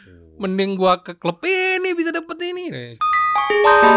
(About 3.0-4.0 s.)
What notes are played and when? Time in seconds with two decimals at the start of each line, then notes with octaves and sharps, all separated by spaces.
3.01 D#6
3.13 B6
3.36 G#5 C#6
3.50 G#4
3.64 D5 A5 A#5 C6 D#6 G6
3.82 A#3 G4 D#5 A5 B5 C6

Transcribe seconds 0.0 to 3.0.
mending gua ke klub ini bisa dapet ini Nah, Siap.